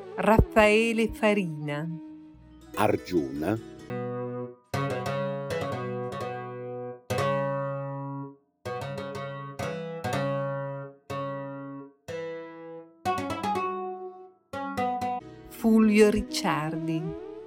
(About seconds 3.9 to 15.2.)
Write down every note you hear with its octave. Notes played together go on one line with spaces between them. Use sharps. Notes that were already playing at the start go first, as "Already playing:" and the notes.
Already playing: B2
C#3
B2
C#3
E3
C#3
B2
C#3
B2
B2
C#3
B2
C#3
C#3
C#3
C#3
E3
B2
C#3
C#3
E3
F#4
C#4
E4
G#4
F#4
C#4
B3
B3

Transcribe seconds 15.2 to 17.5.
Fulvio Ricciardi,